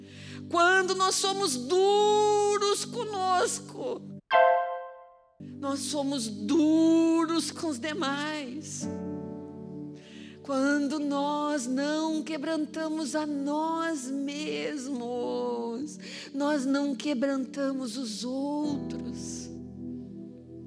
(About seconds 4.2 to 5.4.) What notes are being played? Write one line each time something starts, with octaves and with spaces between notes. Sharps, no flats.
C5 E5 F5 A5 C6 G6